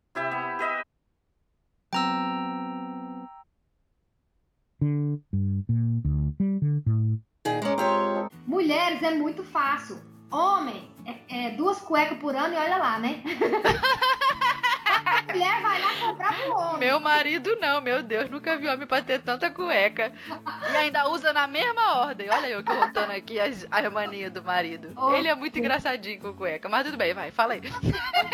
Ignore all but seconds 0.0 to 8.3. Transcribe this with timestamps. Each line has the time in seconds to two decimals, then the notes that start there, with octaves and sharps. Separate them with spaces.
0.15 C3 E4 G4 E5
0.31 B3
0.59 G4 B4 D#5 E5
1.93 F#3 B3 C4 G5 A#5 E6
4.81 D3
5.33 G2
5.69 A#2
6.05 D2
6.40 G3
6.62 D3
6.86 A2
7.45 A#2 D#3 G#4
7.62 G#2 G#3 C#4 A#4 D6
7.78 C4 F4 G4 C#5
8.15 D#4 A4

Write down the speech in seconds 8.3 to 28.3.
mulheres é muito fácil. Homem é, é duas cuecas por ano e olha lá, né? a mulher vai lá comprar pro homem. Meu marido não, meu Deus, nunca vi homem pra ter tanta cueca. E ainda usa na mesma ordem. Olha eu que contando aqui as, as manias do marido. Oh, Ele é muito engraçadinho com cueca, mas tudo bem, vai, fala aí.